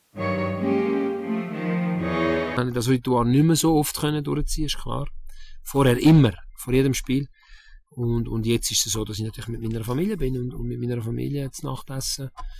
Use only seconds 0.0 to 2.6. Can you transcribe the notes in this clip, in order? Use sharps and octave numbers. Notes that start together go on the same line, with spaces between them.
G2 D#3 F#3 C#5
G#3 A#3 C#4 G4
F3 A3
D#3 F3
E2 E3 D#4 G#4 C#5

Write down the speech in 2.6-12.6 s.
habe ich das Ritual nicht mehr so oft können durchziehen, ist klar. Vorher immer, vor jedem Spiel. Und, und jetzt ist es so, dass ich natürlich mit meiner Familie bin und, und mit meiner Familie jetzt Nachtessen.